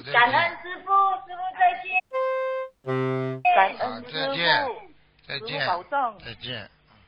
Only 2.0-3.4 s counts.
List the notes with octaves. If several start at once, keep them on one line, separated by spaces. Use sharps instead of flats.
C5
C3